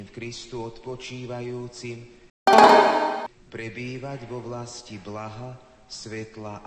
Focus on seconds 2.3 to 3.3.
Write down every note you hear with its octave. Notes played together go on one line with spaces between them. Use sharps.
G4
A3
G#4
E4
D#4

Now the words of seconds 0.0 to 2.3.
v Kristu odpočívajúcim